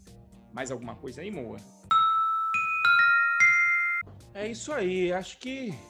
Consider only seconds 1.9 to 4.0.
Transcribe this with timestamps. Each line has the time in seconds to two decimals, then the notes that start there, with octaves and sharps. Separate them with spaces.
1.91 E6
2.54 D#7
2.85 F6
2.99 A#6
3.40 C7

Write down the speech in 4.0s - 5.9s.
É isso aí, acho que